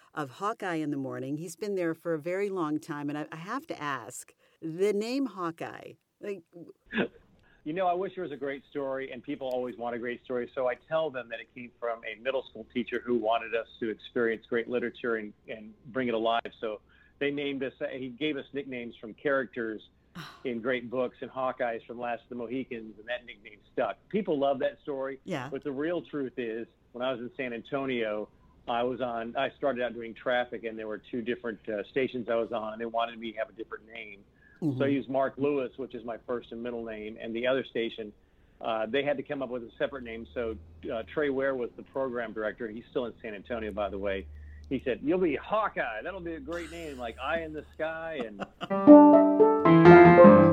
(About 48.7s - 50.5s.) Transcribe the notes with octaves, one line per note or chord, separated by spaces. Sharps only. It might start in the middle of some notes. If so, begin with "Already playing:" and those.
Already playing: G3 G4
D4
E5
A4
E3 E4 C6
F3 F4
E4 F5
F3 F4
C5
G2 G3
E3